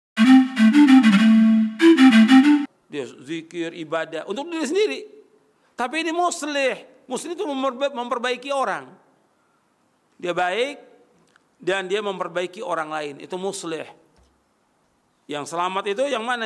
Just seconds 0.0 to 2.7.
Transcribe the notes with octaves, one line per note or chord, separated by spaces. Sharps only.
A3
C4
A3
D4
C4
A3
G3
A3
E4
C4
A3
C4
D4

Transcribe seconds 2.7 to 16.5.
Dia zikir, ibadah untuk diri sendiri. Tapi ini muslih. Muslih itu memperbaiki orang. Dia baik dan dia memperbaiki orang lain. Itu muslih. Yang selamat itu yang mana?